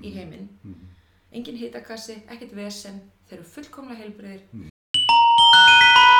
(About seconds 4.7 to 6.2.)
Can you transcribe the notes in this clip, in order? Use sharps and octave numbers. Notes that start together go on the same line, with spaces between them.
F#7
A#5
G7
F#6
D#7
B6
B5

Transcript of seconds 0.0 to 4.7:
í heiminn Mhm. engin hitakassi, ekkert vesen þeir eru fullkomlega heilbröðir, Mhm.